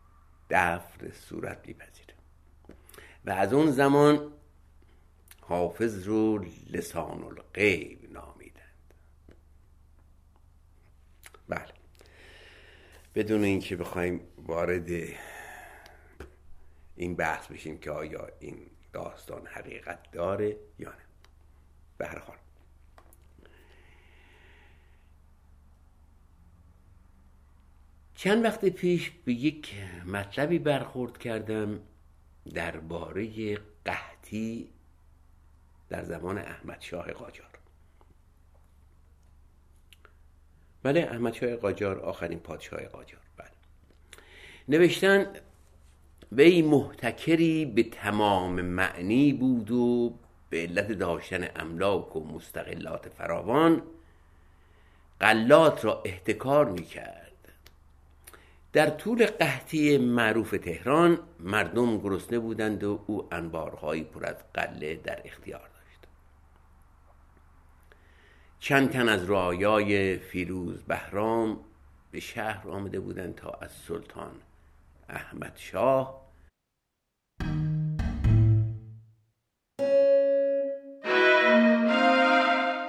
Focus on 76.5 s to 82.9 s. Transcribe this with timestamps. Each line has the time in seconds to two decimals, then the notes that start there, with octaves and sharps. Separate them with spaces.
77.40 D#3
77.99 D2
78.24 A2
79.79 C#4
81.05 E4 F#4 B4 D#5
81.44 A#3
81.88 C4 D#4 F5